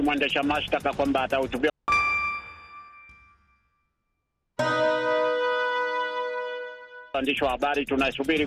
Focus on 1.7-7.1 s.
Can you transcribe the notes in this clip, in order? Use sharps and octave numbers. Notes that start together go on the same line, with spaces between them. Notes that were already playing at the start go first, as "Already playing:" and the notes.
D6 D7
D#4 B4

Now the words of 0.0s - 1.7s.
mwendesha mashtaka kwamba atahutubia